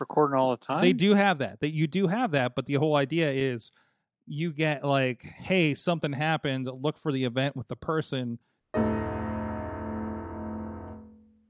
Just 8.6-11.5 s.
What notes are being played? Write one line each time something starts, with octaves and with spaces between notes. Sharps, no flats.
F1 D2 A2 A4 D#5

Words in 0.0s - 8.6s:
recording all the time. They do have that. That you do have that, but the whole idea is you get like, hey, something happened. Look for the event with the person.